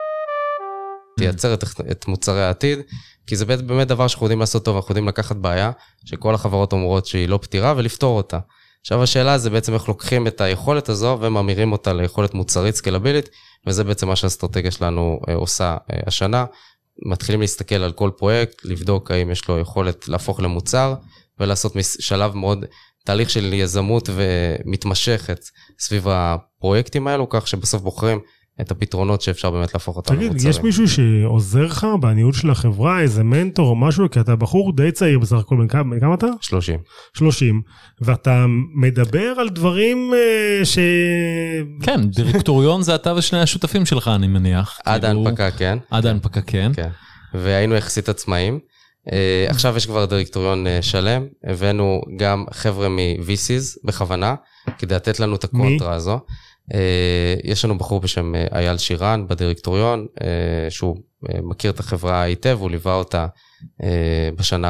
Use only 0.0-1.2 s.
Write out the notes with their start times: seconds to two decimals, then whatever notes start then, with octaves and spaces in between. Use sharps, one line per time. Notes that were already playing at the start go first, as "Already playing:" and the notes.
Already playing: D#5
0.27 D5
0.60 G4